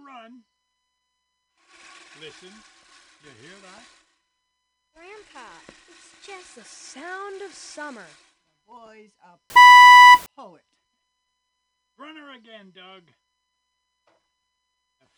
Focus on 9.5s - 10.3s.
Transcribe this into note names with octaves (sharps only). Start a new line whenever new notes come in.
B5